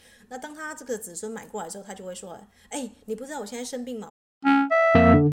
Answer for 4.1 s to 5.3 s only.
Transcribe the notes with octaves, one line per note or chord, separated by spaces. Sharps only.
C#4
E5
F2 A#3 E6
D3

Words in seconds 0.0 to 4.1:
那当他这个子孙买过来之后，他就会说，哎，你不知道我现在生病吗？